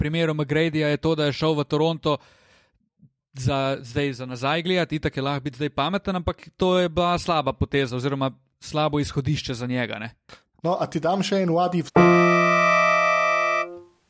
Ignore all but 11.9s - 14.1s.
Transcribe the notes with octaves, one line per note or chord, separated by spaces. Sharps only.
F3 D#5 E5 D6